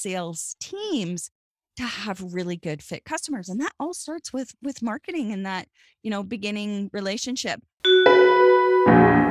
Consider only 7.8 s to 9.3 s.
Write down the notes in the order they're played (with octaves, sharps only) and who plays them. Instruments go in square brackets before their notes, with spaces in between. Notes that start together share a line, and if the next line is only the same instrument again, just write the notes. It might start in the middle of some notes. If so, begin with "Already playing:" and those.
[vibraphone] F#4
[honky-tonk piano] B4
A#1 E2